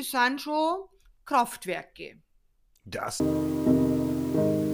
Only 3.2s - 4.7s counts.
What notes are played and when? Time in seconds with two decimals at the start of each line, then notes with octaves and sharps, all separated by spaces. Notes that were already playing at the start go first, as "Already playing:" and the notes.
Already playing: F2 C3 D#3 G4
3.66 F2 C3 D#3
4.34 G#2 D#3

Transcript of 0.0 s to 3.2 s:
es sind schon Kraftwerke. Das